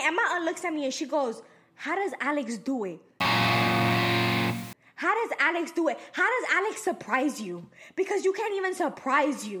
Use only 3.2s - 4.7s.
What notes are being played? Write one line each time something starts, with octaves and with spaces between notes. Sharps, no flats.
F#2 A#2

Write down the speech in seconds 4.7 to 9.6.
How does Alex do it? How does Alex surprise you? Because you can't even surprise you.